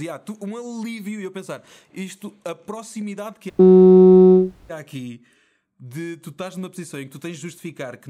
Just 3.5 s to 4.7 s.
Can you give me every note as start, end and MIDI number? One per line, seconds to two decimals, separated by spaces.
3.60 4.42 54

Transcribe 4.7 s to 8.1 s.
há aqui de tu estás numa posição em que tu tens de justificar que